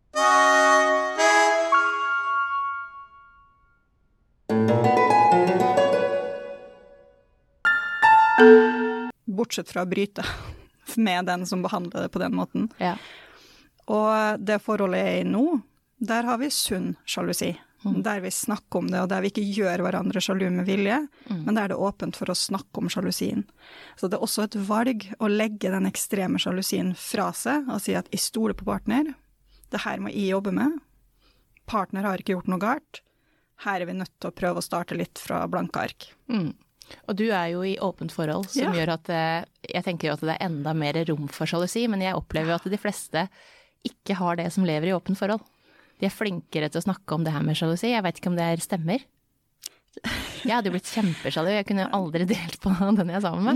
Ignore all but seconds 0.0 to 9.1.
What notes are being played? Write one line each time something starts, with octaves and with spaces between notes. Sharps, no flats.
C#4 F#4 D#5
E4 G#4
C#6 F6
A2
A#2
B3
B4
G#5
F3
F#3
B3
C#5
B4
F6 A6
A5 A#5 A6
B3 A4